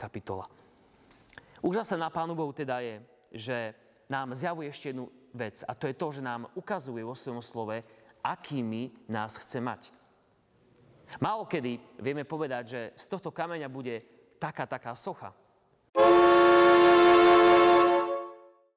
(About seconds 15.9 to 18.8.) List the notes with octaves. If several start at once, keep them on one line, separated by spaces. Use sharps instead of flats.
F4 A4 C#5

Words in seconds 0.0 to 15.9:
kapitola. Úžasné na Pánu Bohu teda je, že nám zjavuje ešte jednu vec a to je to, že nám ukazuje vo svojom slove, akými nás chce mať. Málo kedy vieme povedať, že z tohto kameňa bude taká, taká socha.